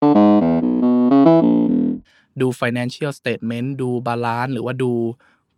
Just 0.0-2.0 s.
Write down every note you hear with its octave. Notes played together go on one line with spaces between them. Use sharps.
D3
G#2
E2
B1
B2
C#3
E3
A#1
E1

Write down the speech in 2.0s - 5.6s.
ดู financial statement ดู balance หรือว่าดู